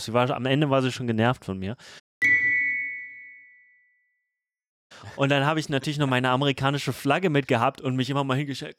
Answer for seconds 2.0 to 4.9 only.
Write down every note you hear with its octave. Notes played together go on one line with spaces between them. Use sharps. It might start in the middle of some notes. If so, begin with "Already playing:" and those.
B6 C#7